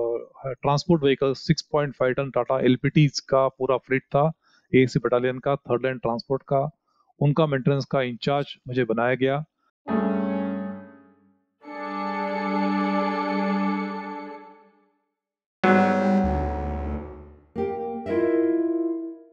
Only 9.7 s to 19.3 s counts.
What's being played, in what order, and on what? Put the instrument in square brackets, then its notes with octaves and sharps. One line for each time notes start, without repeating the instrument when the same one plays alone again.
[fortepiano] G2 A3 G#4 [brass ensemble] C#4
[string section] G3 D4 G#4 A4 C#7
[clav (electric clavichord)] G#2 F#3 B3 [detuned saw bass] G3
[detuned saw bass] D2
[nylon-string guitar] A#3 G4
E4 F4 A#4 D#5 E5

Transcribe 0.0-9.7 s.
transport vehicle 6.5 ton Tata LPT का पूरा फ्लीट था ए सी बटालियन का थर्ड लाइन ट्रांसपोर्ट का उनका मेंटेनेंस का इंचार्ज मुझे बनाया गया